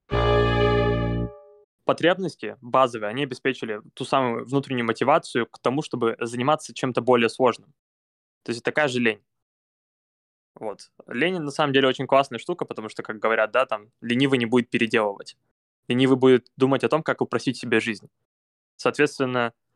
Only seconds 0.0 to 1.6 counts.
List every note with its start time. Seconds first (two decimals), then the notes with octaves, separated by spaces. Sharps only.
0.12 A#1 G#4 D5